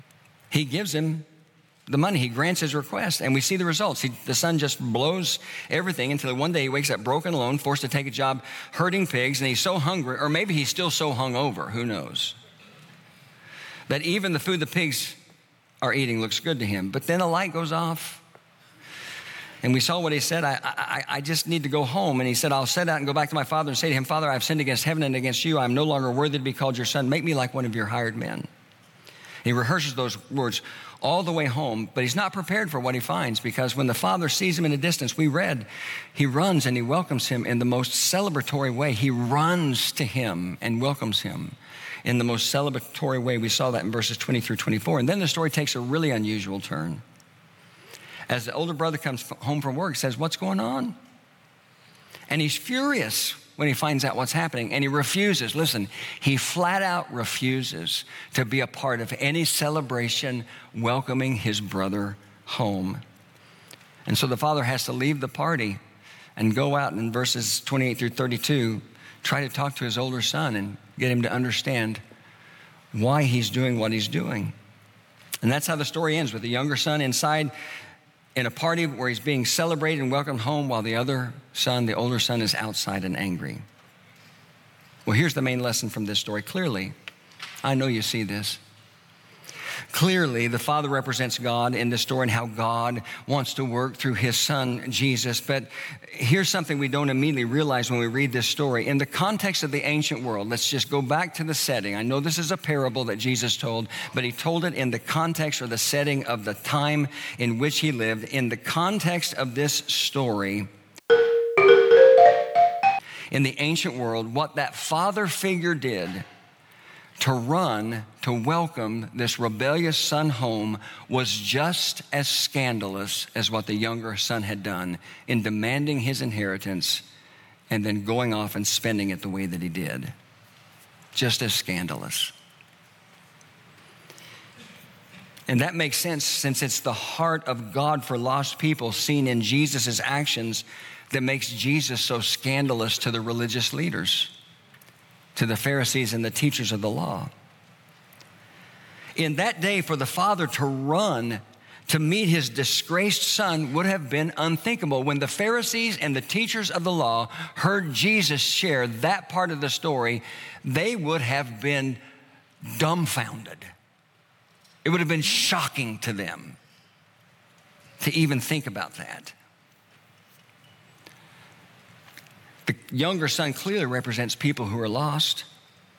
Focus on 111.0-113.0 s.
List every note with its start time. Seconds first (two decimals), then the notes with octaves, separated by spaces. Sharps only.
111.10 A#4
111.58 G4
111.68 A#4
111.91 A#4
111.97 C5
112.18 F5
112.26 D5
112.55 F5
112.83 G5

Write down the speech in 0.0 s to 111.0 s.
He gives him the money. He grants his request, and we see the results. He, the son just blows everything until one day he wakes up broken, alone, forced to take a job herding pigs, and he's so hungry, or maybe he's still so hungover, who knows, that even the food the pigs are eating looks good to him. But then the light goes off. And we saw what he said. I, I, I just need to go home. And he said, I'll set out and go back to my father and say to him, Father, I've sinned against heaven and against you. I'm no longer worthy to be called your son. Make me like one of your hired men. He rehearses those words all the way home, but he's not prepared for what he finds because when the father sees him in the distance, we read, he runs and he welcomes him in the most celebratory way. He runs to him and welcomes him in the most celebratory way. We saw that in verses 20 through 24. And then the story takes a really unusual turn. As the older brother comes home from work, says, What's going on? And he's furious when he finds out what's happening. And he refuses, listen, he flat out refuses to be a part of any celebration welcoming his brother home. And so the father has to leave the party and go out in verses 28 through 32, try to talk to his older son and get him to understand why he's doing what he's doing. And that's how the story ends with the younger son inside in a party where he's being celebrated and welcomed home while the other son, the older son, is outside and angry. Well, here's the main lesson from this story. Clearly, I know you see this. Clearly, the Father represents God in this story and how God wants to work through His Son, Jesus. But here's something we don't immediately realize when we read this story. In the context of the ancient world, let's just go back to the setting. I know this is a parable that Jesus told, but He told it in the context or the setting of the time in which He lived. In the context of this story,